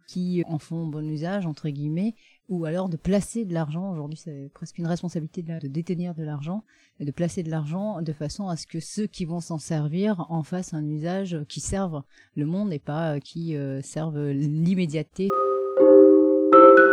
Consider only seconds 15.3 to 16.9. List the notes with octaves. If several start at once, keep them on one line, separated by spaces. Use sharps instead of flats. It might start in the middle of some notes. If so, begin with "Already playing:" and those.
Already playing: G4 C5 D#6
D#4 G4 C5
E4 G4 C5 E6
F#6